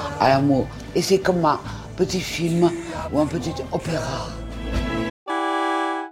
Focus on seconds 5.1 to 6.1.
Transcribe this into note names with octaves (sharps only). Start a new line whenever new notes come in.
E4 G4 D5 F#5 G#5